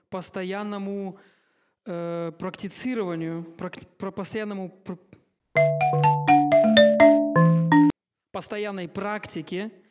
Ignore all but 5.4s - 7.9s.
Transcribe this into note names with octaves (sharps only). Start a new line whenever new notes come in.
D3 E5
F#5
D3
A5
D4 F#5
E5
A3
D5
D4 E5
E3
D4